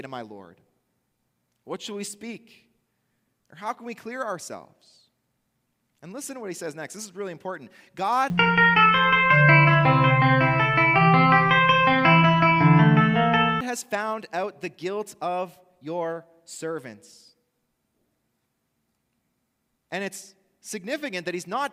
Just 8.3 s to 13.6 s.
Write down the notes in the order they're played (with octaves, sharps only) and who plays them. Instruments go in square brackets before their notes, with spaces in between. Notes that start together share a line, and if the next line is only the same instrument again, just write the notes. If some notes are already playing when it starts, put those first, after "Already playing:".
Already playing: [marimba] F3
[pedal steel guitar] A#4
A#4
A4
C5
C5
[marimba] D3 [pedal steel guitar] C5
[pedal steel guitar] E4
E4
[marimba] C3 [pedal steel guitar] C4
[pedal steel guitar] C5
C4
E4
A4
E4
[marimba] E3 [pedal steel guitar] G4
[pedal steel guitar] C4
G4
C5
C5
C4
[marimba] E3 [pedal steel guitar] E4
[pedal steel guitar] E4
E4
[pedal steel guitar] D3 [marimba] E3
[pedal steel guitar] A3
A4
A#3
A4